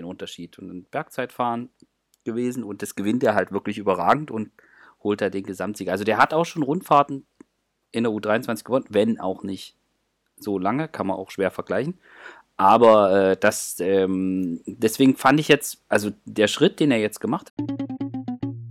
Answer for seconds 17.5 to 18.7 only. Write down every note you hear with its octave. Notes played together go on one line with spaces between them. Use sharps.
A#2 D4
C#4
C#4
C4
A#2 C#4
C4
B3
A#2 C#4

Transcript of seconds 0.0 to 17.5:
Unterschied. Und im Bergzeitfahren gewesen und das gewinnt er halt wirklich überragend und holt er den Gesamtsieg. Also der hat auch schon Rundfahrten in der U23 gewonnen, wenn auch nicht so lange, kann man auch schwer vergleichen. Aber äh, das, ähm, deswegen fand ich jetzt, also der Schritt, den er jetzt gemacht